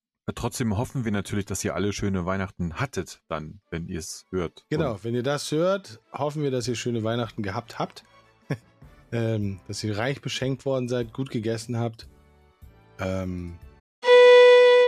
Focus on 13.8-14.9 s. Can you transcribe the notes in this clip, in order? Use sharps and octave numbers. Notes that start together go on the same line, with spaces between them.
B4